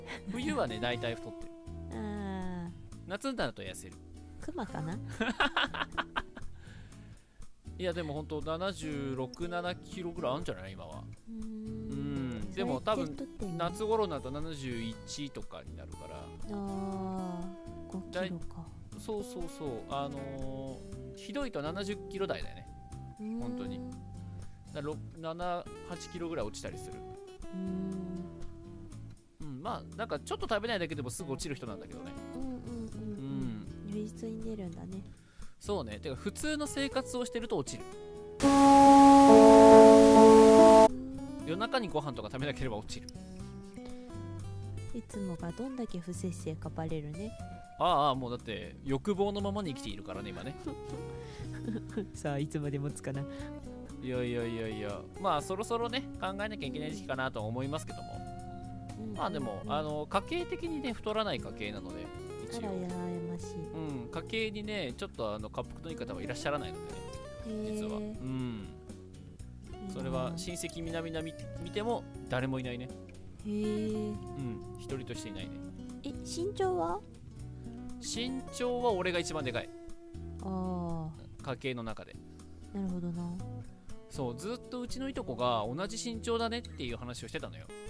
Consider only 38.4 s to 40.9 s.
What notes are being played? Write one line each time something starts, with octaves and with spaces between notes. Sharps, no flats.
C#4
C#4
A3
A3
A3
E4